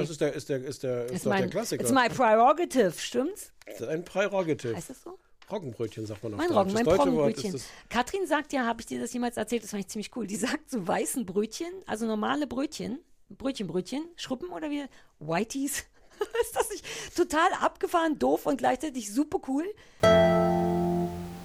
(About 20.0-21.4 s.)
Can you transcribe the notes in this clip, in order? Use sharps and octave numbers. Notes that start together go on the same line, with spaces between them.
F2 A3 E5 G5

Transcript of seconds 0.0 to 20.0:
Das ist der, ist der, ist der, ist doch der mein, Klassiker. It's my prerogative, stimmt's? Das ist ein Prerogative. Heißt das so? Roggenbrötchen sagt man auf Mein. Roggen, mein Roggenbrötchen. Katrin sagt ja, habe ich dir das jemals erzählt, das fand ich ziemlich cool. Die sagt so weißen Brötchen, also normale Brötchen, Brötchen, Brötchen, Schruppen oder wie, Whiteys. ist das nicht total abgefahren, doof und gleichzeitig super cool?